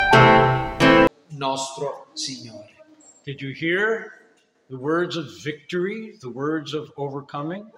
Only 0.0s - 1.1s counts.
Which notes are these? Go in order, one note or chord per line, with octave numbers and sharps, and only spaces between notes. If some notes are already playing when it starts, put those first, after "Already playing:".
Already playing: G5
C3 E3 A3 C4
E3 A3 C4